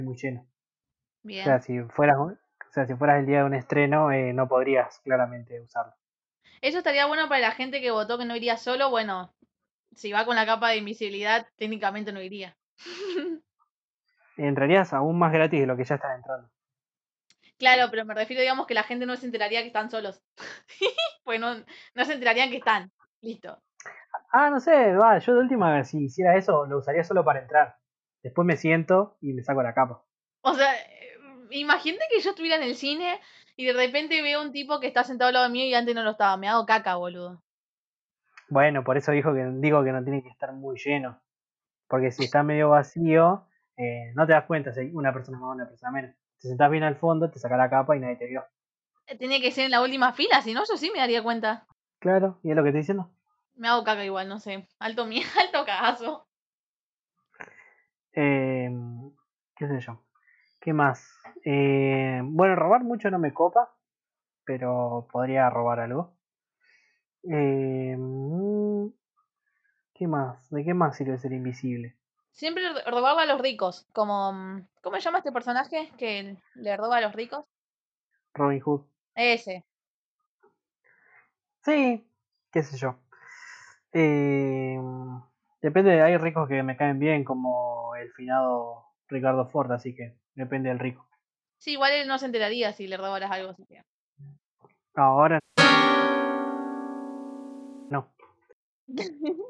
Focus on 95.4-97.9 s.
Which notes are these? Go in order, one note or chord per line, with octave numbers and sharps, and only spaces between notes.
B3 C#4 D4 G4 A#4 G5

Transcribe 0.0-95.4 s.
muy llena. Bien. O sea, si fueras, o sea, si fueras el día de un estreno, eh, no podrías claramente usarlo. Eso estaría bueno para la gente que votó que no iría solo. Bueno, si va con la capa de invisibilidad, técnicamente no iría. Entrarías aún más gratis de lo que ya están entrando. Claro, pero me refiero, digamos, que la gente no se enteraría que están solos. pues no, no se enterarían que están. Listo. Ah, no sé, va, yo de última, si hiciera eso, lo usaría solo para entrar. Después me siento y me saco la capa. O sea, imagínate que yo estuviera en el cine y de repente veo un tipo que está sentado al lado mío y antes no lo estaba. Me hago caca, boludo. Bueno, por eso dijo que, digo que no tiene que estar muy lleno. Porque si está medio vacío, eh, no te das cuenta si hay una persona más o una persona menos. Te sentás bien al fondo, te sacas la capa y nadie te vio. Tiene que ser en la última fila, si no, yo sí me daría cuenta. Claro, y es lo que estoy diciendo. Me hago caca igual, no sé. Alto miedo, alto cagazo. Eh, ¿Qué sé yo? ¿Qué más? Eh, bueno, robar mucho no me copa, pero podría robar algo. Eh, ¿Qué más? ¿De qué más sirve ser invisible? Siempre robarle a los ricos, como... mm, ¿Cómo se llama este personaje que le roba a los ricos? Robin Hood. Ese. Sí, qué sé yo. Eh, depende, hay ricos que me caen bien, como el finado Ricardo Ford, así que depende del rico. Sí, igual él no se enteraría si le robaras algo. Ahora